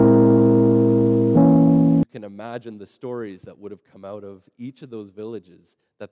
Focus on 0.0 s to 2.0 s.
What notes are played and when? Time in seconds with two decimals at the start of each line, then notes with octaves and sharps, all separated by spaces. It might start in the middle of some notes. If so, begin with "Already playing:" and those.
Already playing: A#2 G#3 C4 E4 A#4
1.35 E3 A#3 C#4